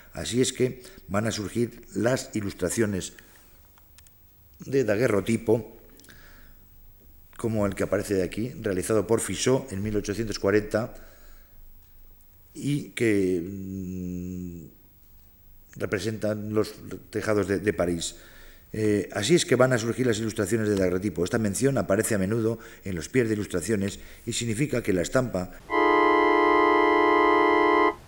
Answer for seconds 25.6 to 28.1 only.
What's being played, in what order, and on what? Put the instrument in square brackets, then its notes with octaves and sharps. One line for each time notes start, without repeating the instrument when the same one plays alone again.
[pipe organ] D#4 F4 G#4 A4 B5 C6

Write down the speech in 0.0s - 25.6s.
Así es que van a surgir las ilustraciones de daguerrotipo como el que aparece de aquí, realizado por Fichot en 1840 y que mm, representan los tejados de, París. Eh, así es que van a surgir las ilustraciones de daguerrotipo. Esta mención aparece a menudo en los pies de ilustraciones y significa que la estampa,